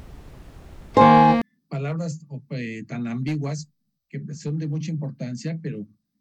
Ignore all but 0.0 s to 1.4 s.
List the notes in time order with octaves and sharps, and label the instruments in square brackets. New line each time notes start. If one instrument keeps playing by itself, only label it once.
[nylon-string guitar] D#3 C5 [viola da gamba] A#3 [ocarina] G#5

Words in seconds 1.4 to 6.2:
palabras eh, tan ambiguas que son de mucha importancia, pero